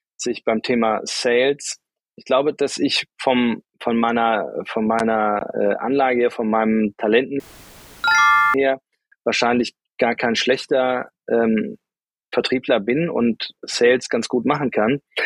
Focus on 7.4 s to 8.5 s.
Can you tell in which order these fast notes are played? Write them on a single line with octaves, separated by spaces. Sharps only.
F6 A5 A6 C7 D6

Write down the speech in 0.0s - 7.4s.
sich beim Thema Sales, ich glaube, dass ich vom, von meiner, von meiner äh, Anlage her, von meinem Talenten